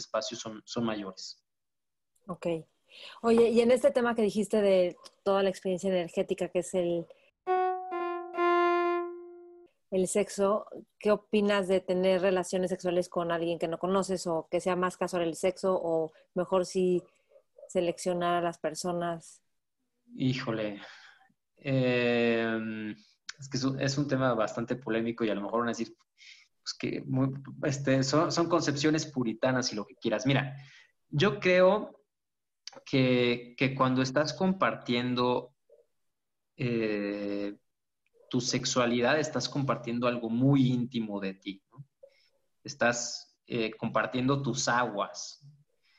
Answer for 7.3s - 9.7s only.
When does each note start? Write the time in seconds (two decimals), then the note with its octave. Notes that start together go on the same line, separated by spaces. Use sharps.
7.47 F#4
7.92 F4
8.36 F4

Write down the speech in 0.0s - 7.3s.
espacio son, son mayores. Ok. Oye, y en este tema que dijiste de toda la experiencia energética que es el,